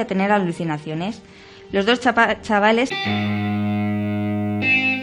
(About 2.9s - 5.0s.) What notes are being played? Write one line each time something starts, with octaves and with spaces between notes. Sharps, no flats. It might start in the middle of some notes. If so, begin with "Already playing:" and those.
G4
G#2
C4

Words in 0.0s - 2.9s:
a tener alucinaciones. Los dos chavales